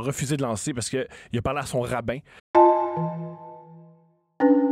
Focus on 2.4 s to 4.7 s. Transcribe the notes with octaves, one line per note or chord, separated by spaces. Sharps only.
F4 D#5 G#5 A5
E3
C#4 D4 B4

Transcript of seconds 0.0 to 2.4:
a refusé de lancer parce que il a parlé à son rabbin.